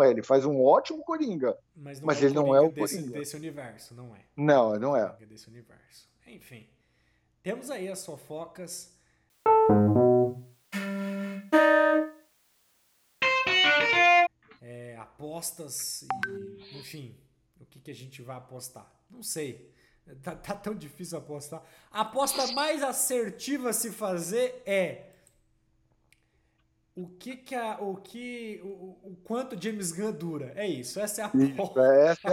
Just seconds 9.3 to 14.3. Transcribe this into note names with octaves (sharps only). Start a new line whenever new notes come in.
A4
G#2
B2
G3
D#4 D5
C5
F#4
D4
A#4
F4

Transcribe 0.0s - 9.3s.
é, ele faz um ótimo Coringa. Mas, mas é ele não é o desse, Coringa. Desse universo, não é. Não, não é. Desse universo. Enfim. Temos aí as fofocas.